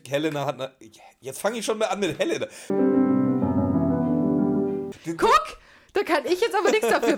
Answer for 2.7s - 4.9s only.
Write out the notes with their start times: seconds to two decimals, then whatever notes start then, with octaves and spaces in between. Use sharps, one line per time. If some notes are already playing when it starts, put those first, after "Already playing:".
Already playing: D3 G3
2.78 C4
2.94 C4
3.10 C3
3.25 B3
3.42 F#2
3.58 F#2
3.74 E3
3.90 B3
4.06 D3
4.22 G3
4.38 G3
4.54 G3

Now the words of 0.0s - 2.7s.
Helena hat eine. Jetzt fange ich schon mal an mit Helena.